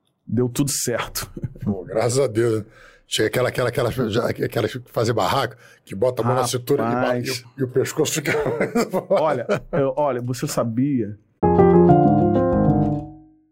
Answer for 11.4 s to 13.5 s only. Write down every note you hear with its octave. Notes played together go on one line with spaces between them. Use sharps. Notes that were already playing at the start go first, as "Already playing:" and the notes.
F2 G#4
F2 G4
F3 G#4
D3 F5
G#2
F3
C4
G#1
D3